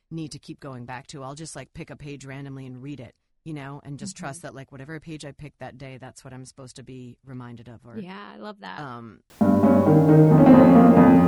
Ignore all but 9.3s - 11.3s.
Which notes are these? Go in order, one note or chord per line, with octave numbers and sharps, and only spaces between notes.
G2
G2 C#4
D#3
D#3 D#4
F2
C#4
C4
F2 C#4
C#4
A#3
F2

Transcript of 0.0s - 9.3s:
need to keep going back to. I'll just like pick a page randomly and read it, you know, and just Mm-hmm. trust that like whatever page I pick that day, that's what I'm supposed to be reminded of. Or Yeah, I love that. um,